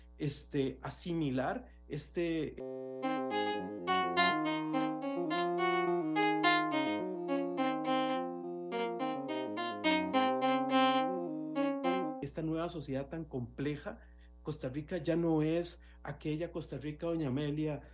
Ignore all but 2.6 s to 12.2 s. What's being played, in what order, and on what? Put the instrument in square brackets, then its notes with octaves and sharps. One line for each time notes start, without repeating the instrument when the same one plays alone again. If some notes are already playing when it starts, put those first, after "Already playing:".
Already playing: [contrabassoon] C3
[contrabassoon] D#3 [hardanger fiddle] C4
[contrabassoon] C3
[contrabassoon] G#2 [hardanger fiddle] G#4
[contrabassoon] G#2
F#2
G#2
F2
[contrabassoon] F#2 [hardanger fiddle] F#4
[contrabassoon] F2
[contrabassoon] F#2 [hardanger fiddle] F4
[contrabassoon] D#3
[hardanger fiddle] D#4
C4
C#4
[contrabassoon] F3
D#3
[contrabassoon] F3 [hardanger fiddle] F4
[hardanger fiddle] F#4
[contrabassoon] F3
D#3
[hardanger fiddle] G#4
F4
[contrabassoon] C#3 [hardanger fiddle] D#4
[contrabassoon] G#2
F#3
F3
[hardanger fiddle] C#4
[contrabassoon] D#3 [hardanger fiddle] C4
[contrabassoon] D#3 [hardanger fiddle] C4
[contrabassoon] F3
F3
[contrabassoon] F#3 [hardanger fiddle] A#3
[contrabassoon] F3
[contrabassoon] D#3 [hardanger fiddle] C4
[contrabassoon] C#3
[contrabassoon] C3 [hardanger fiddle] D#4
[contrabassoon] G#2
[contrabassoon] A#2 [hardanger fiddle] F4
[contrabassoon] G#2
[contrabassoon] F#2 [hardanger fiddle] D#4
[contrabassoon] G#2 [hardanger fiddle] C4
[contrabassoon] C3
[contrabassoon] C#3 [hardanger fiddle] C4
[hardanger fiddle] C4
[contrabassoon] D#3
F#3
F3
D#3
[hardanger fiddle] C#4
[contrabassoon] F3 [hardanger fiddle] C4
[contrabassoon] F#3
D#3